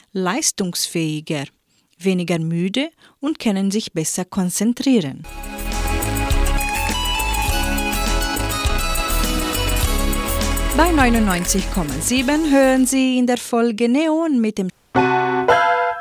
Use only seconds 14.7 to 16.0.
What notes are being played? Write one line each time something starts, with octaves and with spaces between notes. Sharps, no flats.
C3 F#4 A5 D#7
B4 F5 A5 E6 G6 G#6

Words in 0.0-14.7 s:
leistungsfähiger, weniger müde und können sich besser konzentrieren. Bei 99,7 hören Sie in der Folge Neon mit dem